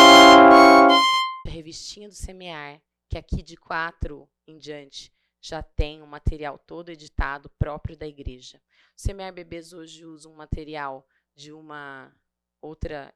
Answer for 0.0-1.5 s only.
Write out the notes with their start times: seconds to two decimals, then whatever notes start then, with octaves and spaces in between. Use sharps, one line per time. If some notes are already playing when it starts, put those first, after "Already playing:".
Already playing: C#4 E4 G4 C5 F5 C6
0.52 C#6
0.90 C6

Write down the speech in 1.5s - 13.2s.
a revistinha do semear, que aqui de quatro em diante já tem um material todo editado próprio da igreja. O Semear Bebês hoje usa um material de uma outra